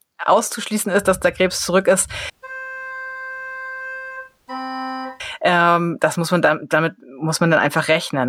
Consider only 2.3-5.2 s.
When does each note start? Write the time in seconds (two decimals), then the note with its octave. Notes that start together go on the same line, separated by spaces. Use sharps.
2.43 C5
4.49 C4 B5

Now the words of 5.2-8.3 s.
ähm, das muss man da, damit muss man dann einfach rechnen.